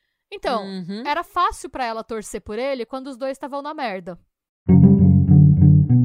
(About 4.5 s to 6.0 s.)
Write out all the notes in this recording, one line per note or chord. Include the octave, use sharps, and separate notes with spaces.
F#2 C#3 F#3
G3
F#2 C#3
F#2 D3
F#2 D3
B2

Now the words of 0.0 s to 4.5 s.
Então, Uhum. era fácil pra ela torcer por ele quando os dois estavam na merda.